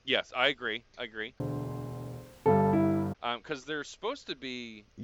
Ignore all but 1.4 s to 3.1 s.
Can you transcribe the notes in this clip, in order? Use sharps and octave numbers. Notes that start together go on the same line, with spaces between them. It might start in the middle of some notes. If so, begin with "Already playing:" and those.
Already playing: E1 D2 D3 C5
G1 G2 G3 A4
E4